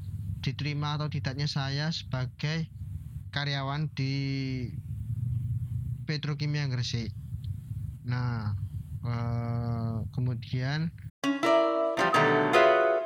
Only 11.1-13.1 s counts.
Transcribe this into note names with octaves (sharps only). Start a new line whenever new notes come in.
C#4
E4 A#4 D5
E2 F3 G3
B2 D3 D#3 F#3 G3 A3
F4 F#4 G#4 B4 C#5 E5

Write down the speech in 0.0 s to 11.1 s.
diterima atau tidaknya saya sebagai karyawan di Petrokimia Gresik. Nah, eh, kemudian